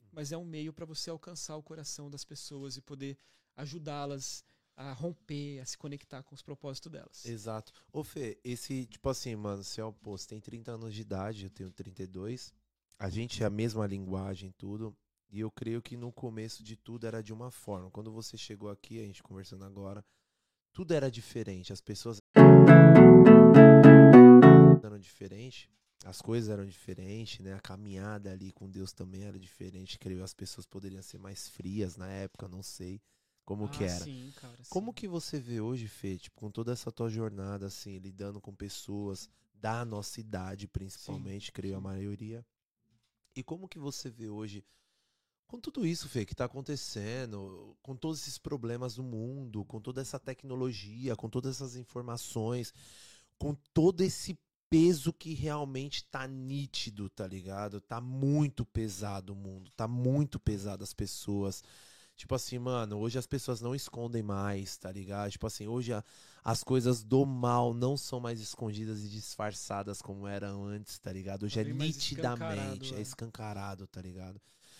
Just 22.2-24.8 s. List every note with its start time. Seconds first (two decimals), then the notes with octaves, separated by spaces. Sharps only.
22.36 E2 C#3 F#3 A3 C#4
22.66 C#2 C#3 E3 A3 E4
22.95 E2 B2 F#3 A3
23.25 E2 B2 A3
23.54 C#3 A3 E4
23.83 C#2 C#3 A3 E4
24.13 B2 B3 F#4
24.42 E2 C#3 A3 F#4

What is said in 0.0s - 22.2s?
mas é um meio para você alcançar o coração das pessoas e poder ajudá-las a romper, a se conectar com os propósitos delas. Exato. Ô Fê, esse, tipo assim, mano, você é o posto, tem 30 anos de idade, eu tenho 32. A gente é a mesma linguagem, tudo. E eu creio que no começo de tudo era de uma forma. Quando você chegou aqui, a gente conversando agora, tudo era diferente, as pessoas